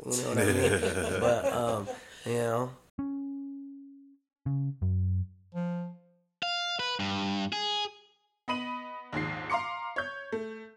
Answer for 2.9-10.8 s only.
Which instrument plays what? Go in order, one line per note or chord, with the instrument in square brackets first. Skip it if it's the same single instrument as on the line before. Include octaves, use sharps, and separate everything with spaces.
[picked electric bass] C#4
C#3
F#2
[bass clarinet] F3
[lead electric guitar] F5
B4
G2
G#4
[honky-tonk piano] B3 D#5 B5 D#7 F#7
A#1 D#2 G#2 C7
F5 A#5 C6 D6 C#7
C#5 G6
A3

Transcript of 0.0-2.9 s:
You know what I mean? but um, you know.